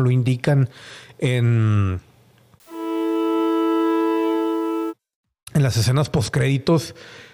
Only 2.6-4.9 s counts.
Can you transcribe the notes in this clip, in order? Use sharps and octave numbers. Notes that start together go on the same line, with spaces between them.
E4 A4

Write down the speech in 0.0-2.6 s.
lo indican en,